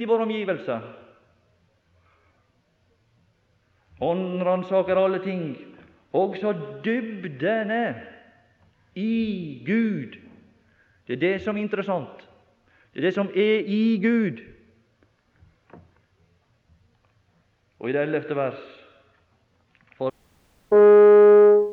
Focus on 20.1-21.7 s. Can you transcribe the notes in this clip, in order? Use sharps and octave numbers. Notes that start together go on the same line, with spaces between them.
G#3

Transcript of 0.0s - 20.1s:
i våre omgivelser. Ånden ransaker alle ting, også dybdene i Gud. Det er det som er interessant. Det er det som er i Gud. Og i det ellevte vers For